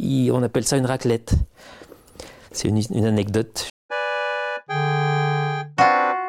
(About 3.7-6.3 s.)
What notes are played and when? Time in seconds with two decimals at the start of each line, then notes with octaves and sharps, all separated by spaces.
3.91 B4 D5 G#5
4.69 D3 G#4 G5
5.78 C4 D4 F4 F#4 B4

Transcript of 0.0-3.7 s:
on appelle ça une raclette. C'est une, anecdote.